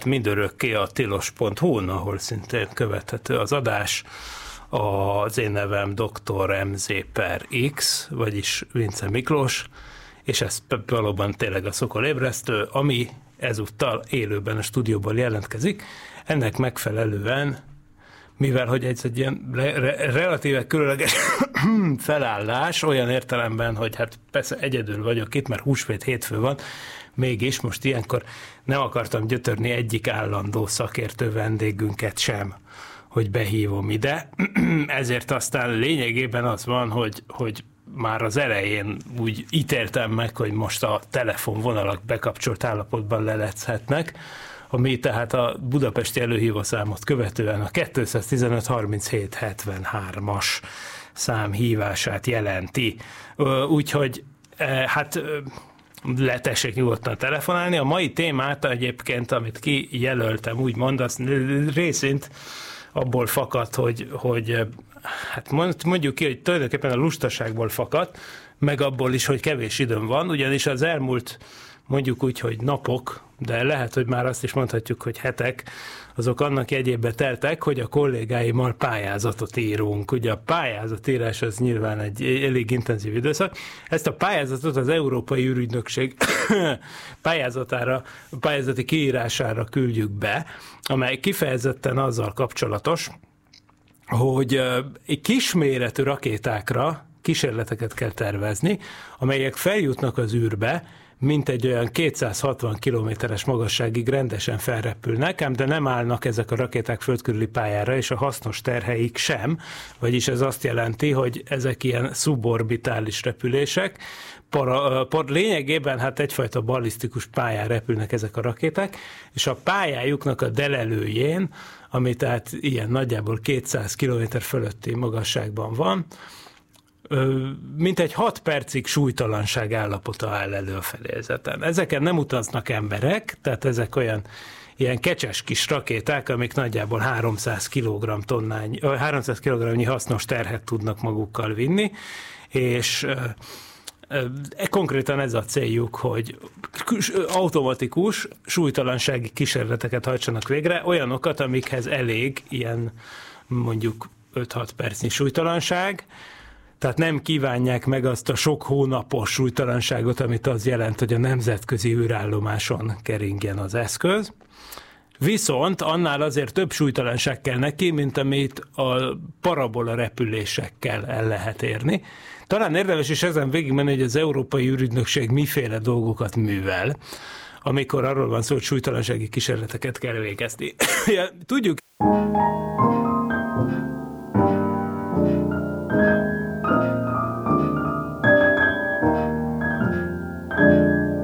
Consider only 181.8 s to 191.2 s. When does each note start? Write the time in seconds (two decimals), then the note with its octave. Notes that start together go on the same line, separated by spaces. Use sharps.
182.00 D#2 D#3 G#3 D#4 G#5
182.35 G#5
182.40 A#5
182.78 C3 D#3 A#3 C6
183.05 D#6
183.30 G6
183.56 D2 C3 F3 C4
184.34 G2 D#3 G3 A#3
185.12 F2 D3 G#3 D4
185.51 F6
185.90 D#2 D#3 G#3 C4 D#4 G6
185.99 G#6
186.08 G6
186.64 D#6
186.68 A#2 F3 C4 D#4 F6
187.07 D#6
187.15 D6
187.23 D#6
187.46 D#2 D3 F3 G#3 C4 D6
187.76 F6
187.85 D#6
188.24 C3 G3 D4 G#6
188.41 G#6
188.57 G#6
188.62 G6
189.02 D#2 D#3 A#3 D#4
189.61 G#6
189.71 G6
189.80 F2 C3 G3 F6
190.51 G6
190.58 F2 D3 G#3 D4 G#6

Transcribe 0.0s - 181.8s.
mindörökké a tilos.hu-n, ahol szintén követhető az adás, az én nevem dr. MZ per X, vagyis Vince Miklós, és ez valóban tényleg a szokol ébresztő, ami ezúttal élőben a stúdióból jelentkezik. Ennek megfelelően, mivel hogy ez egy ilyen re- re- relatíve különleges felállás, olyan értelemben, hogy hát persze egyedül vagyok itt, mert húsvét hétfő van, mégis most ilyenkor nem akartam gyötörni egyik állandó szakértő vendégünket sem, hogy behívom ide. Ezért aztán lényegében az van, hogy, hogy már az elején úgy ítéltem meg, hogy most a telefonvonalak bekapcsolt állapotban lelechetnek, ami tehát a budapesti előhívószámot követően a 215 37 73-as szám hívását jelenti. Úgyhogy hát letessék nyugodtan telefonálni. A mai témát egyébként, amit kijelöltem, úgymond, az részint abból fakad, hogy, hogy hát mondjuk ki, hogy tulajdonképpen a lustaságból fakad, meg abból is, hogy kevés időm van, ugyanis az elmúlt mondjuk úgy, hogy napok, de lehet, hogy már azt is mondhatjuk, hogy hetek, azok annak jegyébe teltek, hogy a kollégáimmal pályázatot írunk. Ugye a pályázatírás az nyilván egy elég intenzív időszak. Ezt a pályázatot az Európai űrügynökség pályázatára, pályázati kiírására küldjük be, amely kifejezetten azzal kapcsolatos, hogy egy kisméretű rakétákra kísérleteket kell tervezni, amelyek feljutnak az űrbe, mint egy olyan 260 kilométeres magasságig rendesen felrepülnek, ám de nem állnak ezek a rakéták földkörüli pályára, és a hasznos terheik sem, vagyis ez azt jelenti, hogy ezek ilyen suborbitális repülések, para, para, lényegében hát egyfajta ballisztikus pályán repülnek ezek a rakéták, és a pályájuknak a delelőjén, ami tehát ilyen nagyjából 200 km fölötti magasságban van, mint egy 6 percig súlytalanság állapota áll elő a fedélzeten. Ezeken nem utaznak emberek, tehát ezek olyan ilyen kecses kis rakéták, amik nagyjából 300 kg tonnány, 300 kg hasznos terhet tudnak magukkal vinni, és E, konkrétan ez a céljuk, hogy automatikus súlytalansági kísérleteket hajtsanak végre, olyanokat, amikhez elég ilyen mondjuk 5-6 percnyi súlytalanság, tehát nem kívánják meg azt a sok hónapos súlytalanságot, amit az jelent, hogy a nemzetközi űrállomáson keringjen az eszköz. Viszont annál azért több súlytalanság kell neki, mint amit a parabola repülésekkel el lehet érni. Talán érdemes is ezen végigmenni, hogy az Európai űrügynökség miféle dolgokat művel amikor arról van szó, hogy súlytalansági kísérleteket kell végezni. Tudjuk